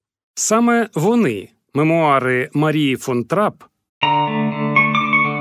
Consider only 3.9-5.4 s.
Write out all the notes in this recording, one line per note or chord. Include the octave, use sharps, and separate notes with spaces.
D3 A#5
A3
D3
A3 C#6
D6
D3
C#6
D3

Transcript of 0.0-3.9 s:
Саме вони, мемуари Марії фон Трап,